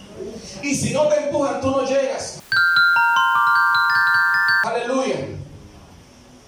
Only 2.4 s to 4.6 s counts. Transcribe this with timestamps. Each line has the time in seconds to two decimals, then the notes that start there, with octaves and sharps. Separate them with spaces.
2.52 G6
2.57 F6
2.76 F6
2.96 A#5
3.16 C6
3.35 D6
3.47 F6
3.55 G6
3.75 F6
3.90 A6
3.95 G6
4.07 F6
4.14 G6
4.34 A6
4.48 G6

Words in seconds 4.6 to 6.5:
Aleluya.